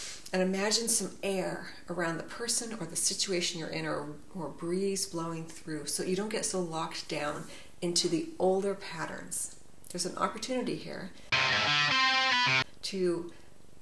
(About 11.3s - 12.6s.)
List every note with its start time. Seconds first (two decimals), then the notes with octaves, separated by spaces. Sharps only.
11.33 C#2 C3
11.53 G#2 A3
11.66 D3
11.91 C4 C5
12.32 B3 B4
12.46 C3